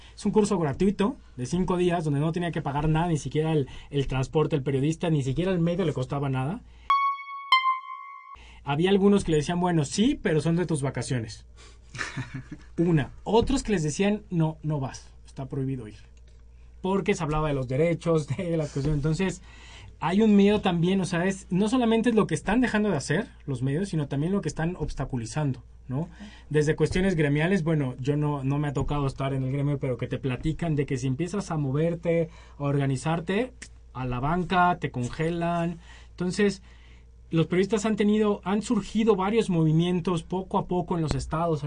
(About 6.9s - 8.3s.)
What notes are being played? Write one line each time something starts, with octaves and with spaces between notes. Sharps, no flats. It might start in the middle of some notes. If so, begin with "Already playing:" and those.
Already playing: C#6
C6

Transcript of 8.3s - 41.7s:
Había algunos que le decían, bueno, sí, pero son de tus vacaciones. Una. Otros que les decían, no, no vas, está prohibido ir. Porque se hablaba de los derechos, de la cuestión. Entonces, hay un miedo también, o sea, es, no solamente es lo que están dejando de hacer los medios, sino también lo que están obstaculizando, ¿no? Desde cuestiones gremiales, bueno, yo no, no me ha tocado estar en el gremio, pero que te platican de que si empiezas a moverte, a organizarte, a la banca, te congelan. Entonces, los periodistas han tenido, han surgido varios movimientos poco a poco en los estados a